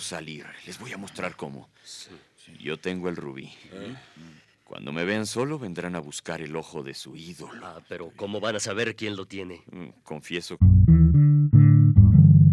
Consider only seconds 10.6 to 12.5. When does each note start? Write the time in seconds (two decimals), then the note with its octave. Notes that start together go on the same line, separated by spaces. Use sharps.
10.61 A#1 F#2
10.88 D#2 E3
11.14 D3
11.53 A2 D3
11.96 G1 E2 G#2 G3
12.12 G2 D3 E3 G3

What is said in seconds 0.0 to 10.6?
salir. Les voy a mostrar cómo. Yo tengo el rubí. Cuando me vean solo, vendrán a buscar el ojo de su ídolo. Ah, pero ¿cómo van a saber quién lo tiene? Mm, confieso